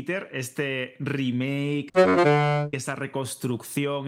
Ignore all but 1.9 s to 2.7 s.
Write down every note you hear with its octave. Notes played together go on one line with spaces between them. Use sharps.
F#3
F#2
F3
D3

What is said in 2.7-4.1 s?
esa reconstrucción,